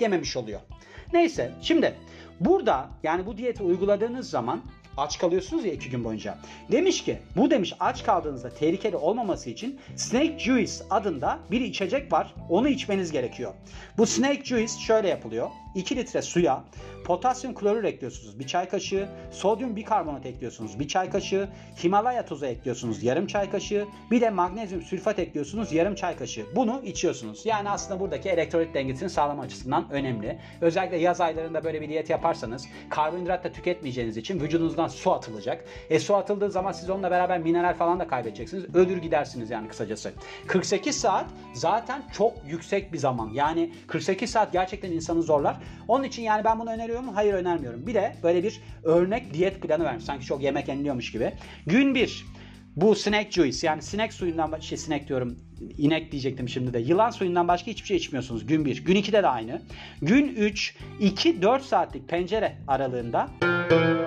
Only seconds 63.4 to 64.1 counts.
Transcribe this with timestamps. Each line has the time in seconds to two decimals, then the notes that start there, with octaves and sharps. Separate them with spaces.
63.42 F3
63.70 E3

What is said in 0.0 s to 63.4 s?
yememiş oluyor. Neyse şimdi burada yani bu diyeti uyguladığınız zaman aç kalıyorsunuz ya iki gün boyunca. Demiş ki bu demiş aç kaldığınızda tehlikeli olmaması için Snake Juice adında bir içecek var. Onu içmeniz gerekiyor. Bu Snake Juice şöyle yapılıyor. 2 litre suya potasyum klorür ekliyorsunuz bir çay kaşığı, sodyum bikarbonat ekliyorsunuz bir çay kaşığı, Himalaya tuzu ekliyorsunuz yarım çay kaşığı, bir de magnezyum sülfat ekliyorsunuz yarım çay kaşığı. Bunu içiyorsunuz. Yani aslında buradaki elektrolit dengesini sağlama açısından önemli. Özellikle yaz aylarında böyle bir diyet yaparsanız karbonhidrat da tüketmeyeceğiniz için vücudunuzdan su atılacak. E su atıldığı zaman siz onunla beraber mineral falan da kaybedeceksiniz. Ölür gidersiniz yani kısacası. 48 saat zaten çok yüksek bir zaman. Yani 48 saat gerçekten insanı zorlar. Onun için yani ben bunu öneriyorum mu? Hayır önermiyorum. Bir de böyle bir örnek diyet planı vermiş. Sanki çok yemek yeniliyormuş gibi. Gün 1 bu sinek juice yani sinek suyundan şey sinek diyorum inek diyecektim şimdi de. Yılan suyundan başka hiçbir şey içmiyorsunuz gün 1. Gün 2'de de aynı. Gün 3 2-4 saatlik pencere aralığında